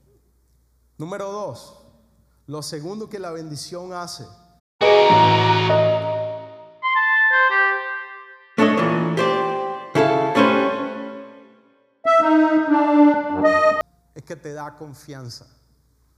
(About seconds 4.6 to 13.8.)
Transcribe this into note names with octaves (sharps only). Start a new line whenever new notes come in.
F#4 G#4 B4 D5 D#5 A#5
A1
D#5
C6
A5
C5
G4
A3 D4 A4 C#5 D#5
A#2 E3
G4 C5 D5
C#3 E4 A4 F5
G3 A3 C#4 B4 C5
E5
D#4
D4
F#2
D#5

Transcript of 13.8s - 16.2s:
es que te da confianza.